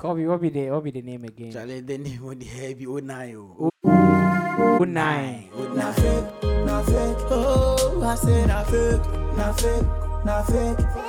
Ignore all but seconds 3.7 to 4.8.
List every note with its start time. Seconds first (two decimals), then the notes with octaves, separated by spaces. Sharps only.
3.84 F#2 D#3 G3 F4
4.56 G3 A#3 D4 F4 G4 A#4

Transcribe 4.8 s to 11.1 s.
O nine. na fake, na fake, oh. I say na fake, na fake, na fake,